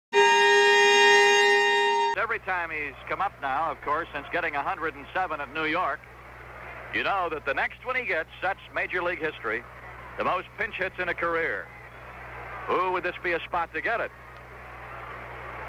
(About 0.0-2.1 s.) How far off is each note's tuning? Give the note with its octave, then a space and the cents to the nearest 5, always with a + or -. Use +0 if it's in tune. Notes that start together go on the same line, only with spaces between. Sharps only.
G#4 -35 A#5 -10